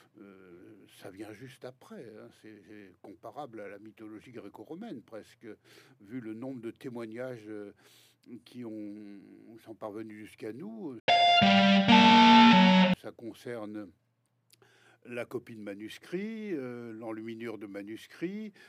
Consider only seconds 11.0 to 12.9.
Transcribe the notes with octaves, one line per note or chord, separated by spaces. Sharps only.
F5
G3
A#3 A5
F#3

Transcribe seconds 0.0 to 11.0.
euh, ça vient juste après. Hein. C'est comparable à la mythologie gréco-romaine presque, vu le nombre de témoignages qui ont, sont parvenus jusqu'à nous.